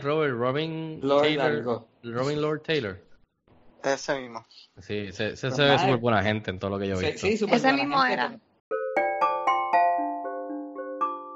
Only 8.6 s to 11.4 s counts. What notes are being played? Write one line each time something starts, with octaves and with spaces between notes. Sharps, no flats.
A4 C5
F4 D5 G5
C5 A5 D6
F4 G5 C6
C5 F5 A5
D4
G4 C5
D4
G4 C5
F4 A5 D6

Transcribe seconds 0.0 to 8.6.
Robert, Robin Lord Taylor. algo. Robin Lord Taylor. Ese mismo. Sí, se, se, Pues, se ve súper buena gente en todo lo que yo he visto. sí, Ese buena mismo gente, era.